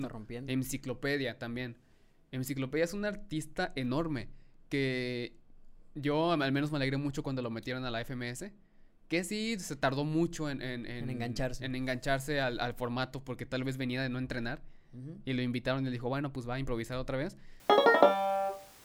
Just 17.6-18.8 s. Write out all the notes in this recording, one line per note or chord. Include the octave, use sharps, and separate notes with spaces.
G#4
C#5
A#4
E4
G3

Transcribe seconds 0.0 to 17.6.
La está rompiendo. Enciclopedia también. Enciclopedia es un artista enorme que yo al menos me alegré mucho cuando lo metieron a la FMS. Que sí, se tardó mucho en, en, En engancharse. En engancharse al, al formato porque tal vez venía de no entrenar. Y lo invitaron y le dijo, bueno, pues va a improvisar otra vez.